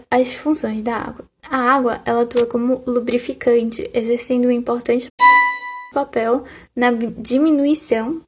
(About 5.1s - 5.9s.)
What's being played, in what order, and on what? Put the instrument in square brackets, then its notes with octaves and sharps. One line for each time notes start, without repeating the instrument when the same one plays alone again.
[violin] B5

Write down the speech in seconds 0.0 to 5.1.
as funções da água. A água ela atua como lubrificante, exercendo um importante